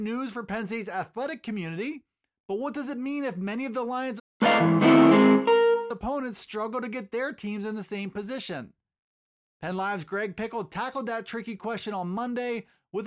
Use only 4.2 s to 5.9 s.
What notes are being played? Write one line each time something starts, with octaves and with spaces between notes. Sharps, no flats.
A3 B4 D5 D#5 F5
G#2 E3
D#3 A3 B3 C4 D#4 E4
G#3 C4
A#4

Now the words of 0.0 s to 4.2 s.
news for Penn State's athletic community, but what does it mean if many of the Lions'